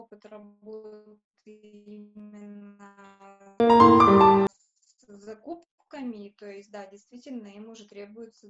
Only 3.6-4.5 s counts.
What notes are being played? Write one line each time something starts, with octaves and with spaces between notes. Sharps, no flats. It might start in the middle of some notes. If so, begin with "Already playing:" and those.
Already playing: A#3
A#5
A2 C6
D6
G3
A5